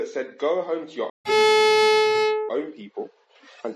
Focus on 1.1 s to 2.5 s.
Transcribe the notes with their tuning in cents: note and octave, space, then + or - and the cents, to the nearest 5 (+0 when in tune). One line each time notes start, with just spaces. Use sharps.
A4 -35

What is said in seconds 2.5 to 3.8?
own people and